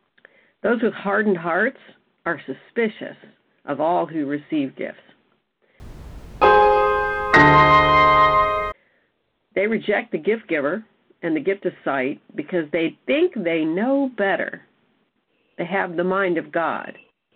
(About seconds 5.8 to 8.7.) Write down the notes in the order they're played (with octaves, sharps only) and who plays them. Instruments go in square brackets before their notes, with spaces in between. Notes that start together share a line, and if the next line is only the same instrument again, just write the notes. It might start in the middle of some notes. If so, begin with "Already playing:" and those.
[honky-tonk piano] G#4 C5 D#6 [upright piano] G#5
[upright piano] D2 A5 A#6 [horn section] D#5 C6